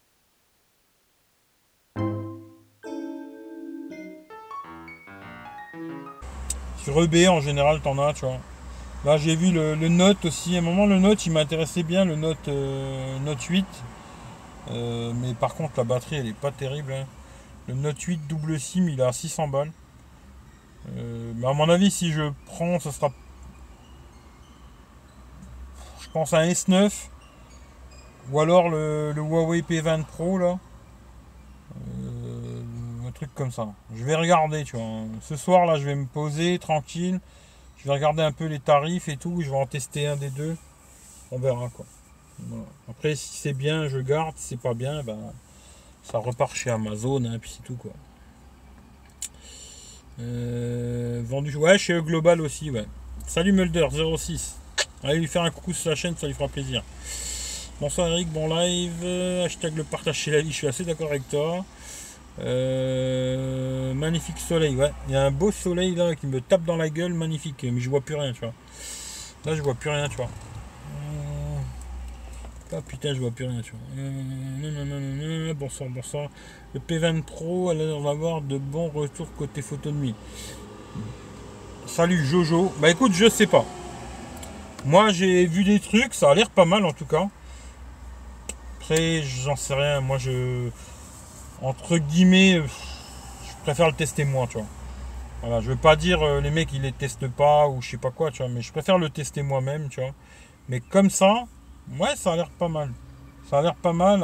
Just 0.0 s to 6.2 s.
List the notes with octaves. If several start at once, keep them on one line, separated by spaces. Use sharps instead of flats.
G#2 C4 E4 C6
C#4 D#4 E4 A4 G6
F#3 D#4 C7
A4
C#6
E2
C#7
G2
A#1
G#5
A#6
E3
C#3
D#6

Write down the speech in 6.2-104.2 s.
Sur EB en général, t'en as, tu vois. Là j'ai vu le, Note aussi. À un moment le Note il m'intéressait bien, le Note, euh, Note 8. Euh, mais par contre la batterie elle est pas terrible. Hein. Le Note 8 double SIM, il à 600 balles. Euh, mais à mon avis, si je prends, ce sera. Je pense à un S9. Ou alors le, Huawei P20 Pro, là. Un truc comme ça. Je vais regarder, tu vois. Ce soir, là, je vais me poser tranquille. Je vais regarder un peu les tarifs et tout. Je vais en tester un des deux. On verra, quoi. Après, si c'est bien, je garde. Si c'est pas bien, ben ça repart chez Amazon, hein, puis c'est tout quoi. Euh, vendu, ouais, chez Global aussi, ouais. Salut Mulder 06. Allez lui faire un coucou sur la chaîne, ça lui fera plaisir. Bonsoir Eric, bon live. Hashtag le partage chez la vie, je suis assez d'accord avec toi. Euh, magnifique soleil, ouais. Il y a un beau soleil là qui me tape dans la gueule, magnifique. Mais je vois plus rien, tu vois. Là, je vois plus rien, tu vois. Ah putain, je vois plus rien, tu vois. Euh, bonsoir, bonsoir. Le P20 Pro a l'air d'avoir de bons retours côté photo de nuit. Salut Jojo. Bah écoute, je sais pas. Moi j'ai vu des trucs, ça a l'air pas mal en tout cas. Après, j'en sais rien. Moi je. Entre guillemets, préfère le tester moi, tu vois. Voilà, je veux pas dire euh, les mecs ils les testent pas ou je sais pas quoi, tu vois, mais je préfère le tester moi-même, tu vois. Mais comme ça, Ouais, ça a l'air pas mal. Ça a l'air pas mal.